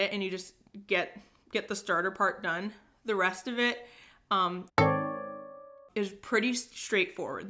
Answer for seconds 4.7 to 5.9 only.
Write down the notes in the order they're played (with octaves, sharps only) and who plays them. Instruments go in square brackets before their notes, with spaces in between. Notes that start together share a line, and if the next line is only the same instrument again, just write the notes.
[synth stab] G#2 D#3 C4 [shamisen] A4 [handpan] C#5 D5